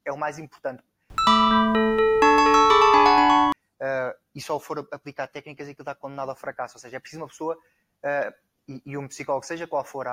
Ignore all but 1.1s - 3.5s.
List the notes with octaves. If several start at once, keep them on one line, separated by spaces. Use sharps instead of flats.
E6
A3 B5 D6
A3
A4
A4
D4 A5 C#6
A5 C#6
A4
C#6 E6
G#4 B5 D6
A5 C#6
D4 G#5 B5
F#5 A5
D4 B5
C#6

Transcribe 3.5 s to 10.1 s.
Uh, e só for aplicar técnicas, aquilo está condenado ao fracasso. Ou seja, é preciso uma pessoa uh, E, e, um psicólogo, seja qual for a